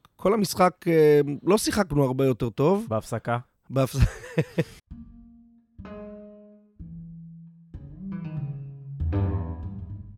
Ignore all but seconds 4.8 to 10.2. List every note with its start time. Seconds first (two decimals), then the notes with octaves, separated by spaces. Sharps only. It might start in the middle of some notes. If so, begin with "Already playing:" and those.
4.91 A#3
5.79 G3
5.85 G#3
6.80 E3
7.74 C#3
7.99 G3
8.12 E3
8.24 D#3
8.37 C#3
9.00 E2
9.12 G2
9.25 E2
9.63 G2
9.79 E2
9.90 G#2